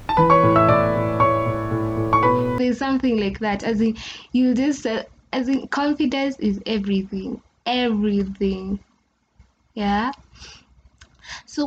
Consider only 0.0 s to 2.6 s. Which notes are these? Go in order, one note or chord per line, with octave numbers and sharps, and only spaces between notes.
A5
E3 B4 B5
C#5 C#6
A2
E5 E6
A2 D5 D6
A2
A2 C#5 C#6
A2
A2
A2
C#6
B2 B4 B5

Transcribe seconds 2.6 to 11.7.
there's something like that. As in, you just uh, as in confidence is everything. Everything. Yeah. So